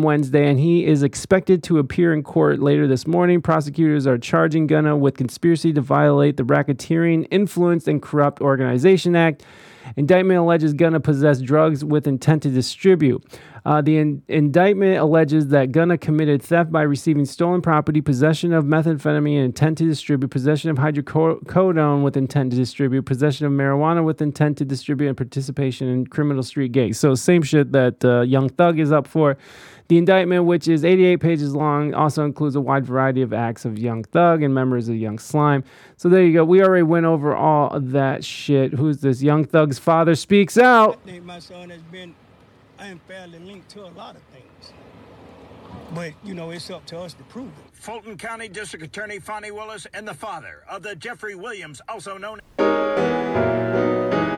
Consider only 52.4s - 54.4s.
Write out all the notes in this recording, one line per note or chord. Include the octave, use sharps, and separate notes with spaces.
G#3 D#4 A#4 C#5
E3 G#3 B3
A#2 F#3 A#3 E4
F#3 B3 D#4
E3 G#3 D#4